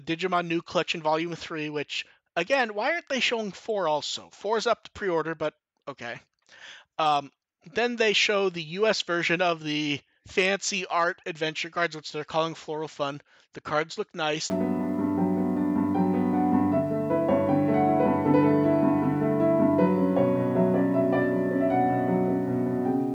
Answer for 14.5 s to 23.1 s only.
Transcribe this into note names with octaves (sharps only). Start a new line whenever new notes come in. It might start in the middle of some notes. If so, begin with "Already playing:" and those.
Already playing: G2 F#3 B3 D4 E5
B3
D4
G2
F#3 G5
B3
D4
G2
F#3 G5
B3
D4 F#5
G2
D3 E5
A3
E4 B4
G2 C#5
D3 G5
A3
F#5
E4
B4
G2
D3 A4
B4
A3 A4
E4
G2
D3
A3
E4
G2
F#3 B4
C#4
B2 C#5
B2
F#3 E5
C#4 D5
B2 E5
B2 D5
F#3
C#4
E5
B2 F#5
B2
F#3
C#4
B2
B2
C#3 G5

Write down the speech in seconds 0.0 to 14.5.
Digimon New Collection Volume 3, which, again, why aren't they showing 4 also? 4 is up to pre order, but okay. Um, then they show the US version of the fancy art adventure cards, which they're calling Floral Fun. The cards look nice.